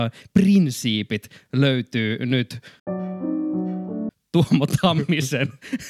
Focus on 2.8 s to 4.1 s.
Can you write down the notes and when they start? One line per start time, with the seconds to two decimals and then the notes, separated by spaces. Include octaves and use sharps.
2.87 F#3 D5
3.20 C4 D#4
3.53 F#3
3.88 A3 D4